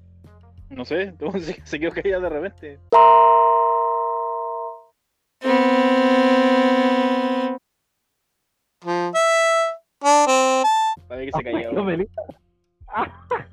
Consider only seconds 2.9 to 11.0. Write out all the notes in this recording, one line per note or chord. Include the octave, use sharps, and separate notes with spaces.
A#4 E5 A#5 C6
B3 C4
F3
E5
D4
C4
A5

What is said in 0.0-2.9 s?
No sé, tú se, se quedó callado de repente.